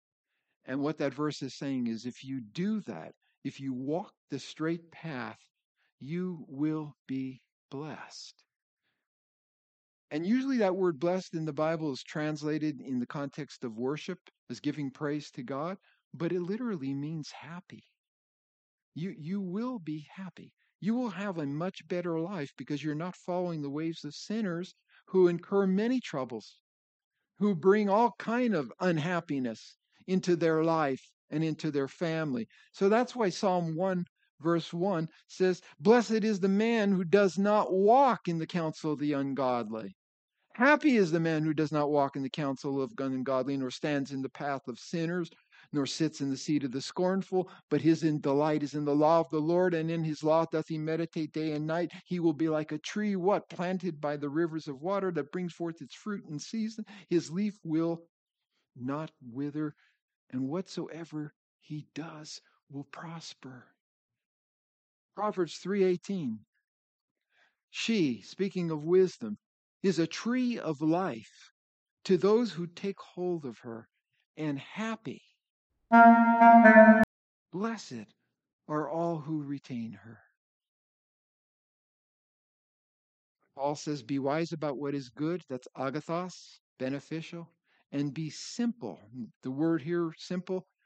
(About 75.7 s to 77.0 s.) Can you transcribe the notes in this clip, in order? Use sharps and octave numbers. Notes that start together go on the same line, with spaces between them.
A#3
A#3
A3
A3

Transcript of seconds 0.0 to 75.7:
And what that verse is saying is if you do that, if you walk the straight path, you will be blessed. And usually that word blessed in the Bible is translated in the context of worship as giving praise to God, but it literally means happy. You, you will be happy. You will have a much better life because you're not following the ways of sinners who incur many troubles, who bring all kind of unhappiness into their life and into their family. So that's why Psalm 1 verse 1 says, Blessed is the man who does not walk in the counsel of the ungodly. Happy is the man who does not walk in the counsel of ungodly, nor stands in the path of sinners, nor sits in the seat of the scornful, but his delight is in the law of the Lord, and in his law doth he meditate day and night. He will be like a tree, what? Planted by the rivers of water that brings forth its fruit in season. His leaf will not wither, and whatsoever he does will prosper. Proverbs 3:18 She, speaking of wisdom, is a tree of life to those who take hold of her, and happy,